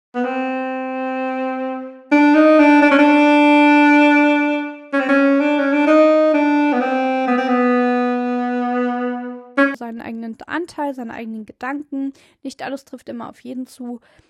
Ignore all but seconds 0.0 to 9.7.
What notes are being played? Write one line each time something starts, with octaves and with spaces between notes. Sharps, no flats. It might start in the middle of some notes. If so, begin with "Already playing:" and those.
B3
C4
D4
D#4
D4
D4
C#4
D4
C#4
C4
C#4
D4
C#4
D4
D#4
D4
B3
C4
B3
C4
B3
C#4